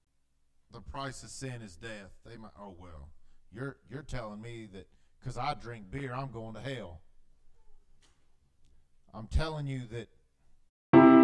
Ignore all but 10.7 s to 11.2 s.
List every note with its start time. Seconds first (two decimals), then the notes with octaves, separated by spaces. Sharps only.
10.93 C3 E4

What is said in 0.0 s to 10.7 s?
the price of sin is death, they might, Oh, well, you're, you're telling me that because I drink beer, I'm going to hell. I'm telling you that